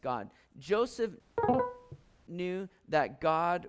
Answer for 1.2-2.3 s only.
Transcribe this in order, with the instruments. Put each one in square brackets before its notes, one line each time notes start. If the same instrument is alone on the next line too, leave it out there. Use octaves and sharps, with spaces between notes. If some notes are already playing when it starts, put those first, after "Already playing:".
[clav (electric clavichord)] A#4
G#4
B3
C4
B4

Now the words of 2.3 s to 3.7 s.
knew that God